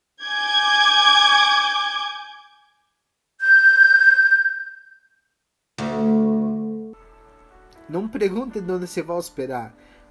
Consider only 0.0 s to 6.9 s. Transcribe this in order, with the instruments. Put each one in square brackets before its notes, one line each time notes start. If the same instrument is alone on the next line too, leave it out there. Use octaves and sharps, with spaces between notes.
[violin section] G#5 D6 G6 G#6
[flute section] G6
[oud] D2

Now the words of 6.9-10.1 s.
Não pergunte onde se vai hospedar.